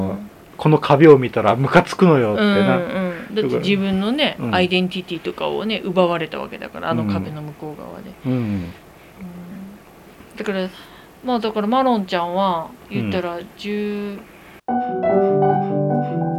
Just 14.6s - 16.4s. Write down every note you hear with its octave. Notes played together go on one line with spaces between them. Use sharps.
B3 F#5
F#3
E5
G3 F#5
D3
F#5
G3 G5
D3
B3 F#5
E3
G5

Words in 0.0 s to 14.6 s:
ん。この壁を見たらムカつくのよってうんな、うん、だって自分のね、うん。アイデンティティとかをね奪われたわけだからあの壁の向こう側で、うん。うん。だから まあだからマロンちゃんは言ったら10、